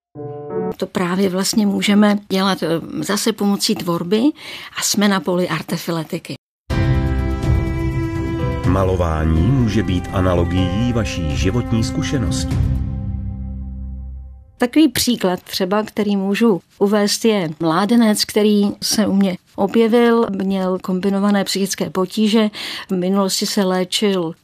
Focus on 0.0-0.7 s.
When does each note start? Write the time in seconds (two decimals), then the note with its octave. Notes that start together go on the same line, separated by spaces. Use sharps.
0.15 D3
0.50 F#3 A3